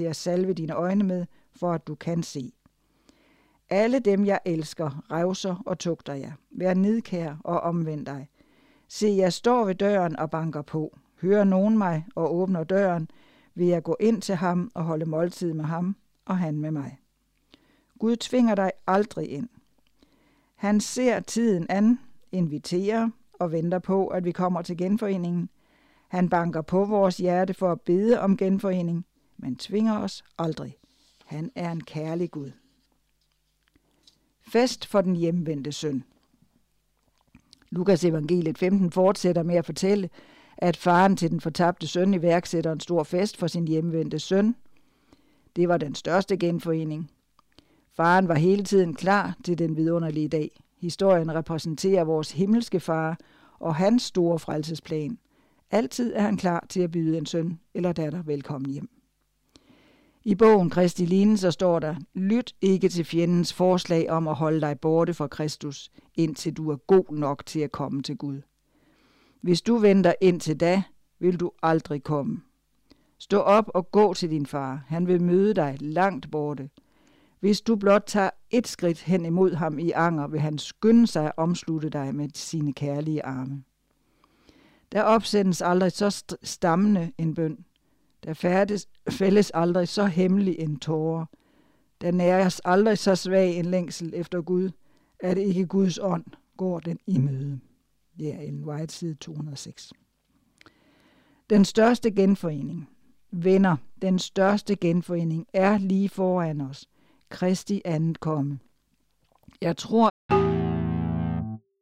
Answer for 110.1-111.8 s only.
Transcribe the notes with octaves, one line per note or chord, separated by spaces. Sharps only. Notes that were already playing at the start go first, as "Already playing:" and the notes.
E2 A2 G4 G#5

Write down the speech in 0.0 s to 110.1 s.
at salve dine øjne med, for at du kan se. Alle dem, jeg elsker, revser og tugter jer. Vær nidkær og omvend dig. Se, jeg står ved døren og banker på. Hører nogen mig og åbner døren, vil jeg gå ind til ham og holde måltid med ham, og han med mig. Gud tvinger dig aldrig ind. Han ser tiden an, inviterer og venter på, at vi kommer til genforeningen. Han banker på vores hjerte for at bede om genforening, men tvinger os aldrig. Han er en kærlig Gud. Fest for den hjemvendte søn. Lukas evangeliet 15 fortsætter med at fortælle, at faren til den fortabte søn iværksætter en stor fest for sin hjemvendte søn. Det var den største genforening. Faren var hele tiden klar til den vidunderlige dag. Historien repræsenterer vores himmelske far og hans store frelsesplan. Altid er han klar til at byde en søn eller datter velkommen hjem. I bogen Kristi Line så står der, lyt ikke til fjendens forslag om at holde dig borte fra Kristus, indtil du er god nok til at komme til Gud. Hvis du venter indtil da, vil du aldrig komme. Stå op og gå til din far. Han vil møde dig langt borte. Hvis du blot tager et skridt hen imod ham i anger, vil han skynde sig at omslutte dig med sine kærlige arme. Der opsendes aldrig så stammende en bøn. Der færdes, fælles aldrig så hemmelig en tårer. Der næres aldrig så svag en længsel efter Gud, at ikke Guds ånd går den i møde. Det er en White, side 206. Den største genforening, venner, den største genforening er lige foran os. Kristi anden komme. Jeg tror